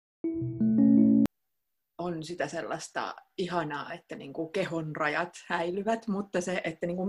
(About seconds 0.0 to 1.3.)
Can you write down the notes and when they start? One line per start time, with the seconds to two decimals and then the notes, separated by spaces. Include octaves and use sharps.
0.24 E4
0.41 B2
0.61 A3
0.78 C#4
0.97 E4